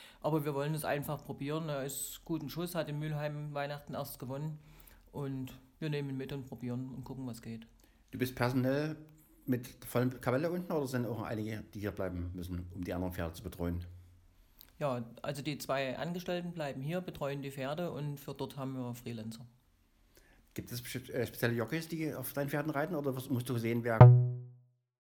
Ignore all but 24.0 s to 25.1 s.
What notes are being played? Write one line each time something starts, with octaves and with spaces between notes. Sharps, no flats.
B2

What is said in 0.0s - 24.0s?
Aber wir wollen es einfach probieren. Er ist guten Schuss, hat in Mülheim Weihnachten erst gewonnen. Und wir nehmen ihn mit und probieren und gucken, was geht. Du bist personell mit vollem Kapelle unten oder sind auch einige, die hier bleiben müssen, um die anderen Pferde zu betreuen? Ja, also die zwei Angestellten bleiben hier, betreuen die Pferde und für dort haben wir Freelancer. Gibt es äh, spezielle Jockeys, die auf deinen Pferden reiten oder musst du sehen, wer